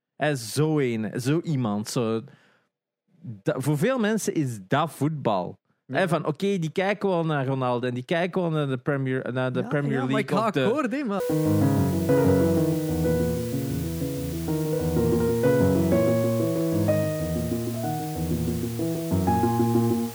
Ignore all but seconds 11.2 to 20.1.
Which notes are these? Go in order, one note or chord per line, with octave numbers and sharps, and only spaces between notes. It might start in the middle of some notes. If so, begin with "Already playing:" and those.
Already playing: B4
D#3
G#2
C#3
F#2
E3
C#3 B4
A#4
F#2 B4
E3
D#3
D#3
E2
A#2 B4
A#2
A#2
C#3
E2
E3
C#3 B4
E2
E3
D#3 A#4
D#3
B4
E2
A#2 A#4
A#2
A#4
A#2
C#3 B4
F#2
E3
A#2 C#5
A#2
A#2
E3
E3
G#2
D#3 D#5
D#3
E2
A#2
A#2
A#2
E5
D#3 F#5
D#3
E2
A#2
A#2
A#2
E3
E3
F#2
A#2 G#5
A#2
A#2
A#2
A#2